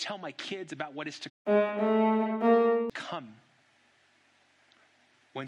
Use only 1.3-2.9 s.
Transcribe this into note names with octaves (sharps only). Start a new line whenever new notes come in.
G#3
A3
A#3